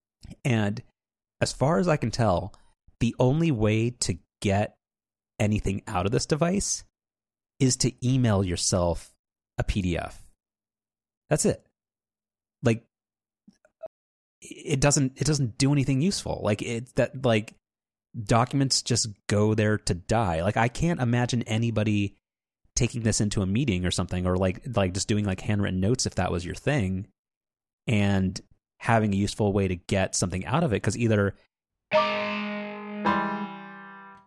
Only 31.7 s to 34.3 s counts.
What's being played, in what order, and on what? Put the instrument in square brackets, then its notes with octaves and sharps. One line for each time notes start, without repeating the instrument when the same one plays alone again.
[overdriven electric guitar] G#3 A5 [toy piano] D#5 A#5 D6
[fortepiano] E3 G3 C6